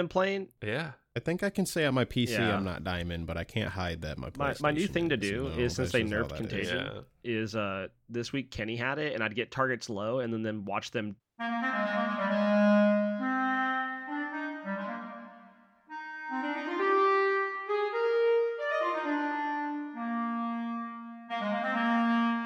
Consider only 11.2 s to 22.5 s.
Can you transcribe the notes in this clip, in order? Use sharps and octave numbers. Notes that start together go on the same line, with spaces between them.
A#3
A#3
C4
G#3
G#3
A#3
G#3
G3
G#3
C4
D4
D#4
G3
G#3
A#3
D#4
C4
D4
D#4
F4
G4
G#4
A#4
D5
D#5
F4
D#4
D4
A#3
A#3
G#3
A#3
C4
A#3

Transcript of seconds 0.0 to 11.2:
been playing, Yeah. I think I can say on my PC Yeah. I'm not diamond, but I can't hide that my my, my new thing to do No, is since they nerfed that is. Contagion, Yeah. Is uh this week Kenny had it and I'd get targets low and then then watch them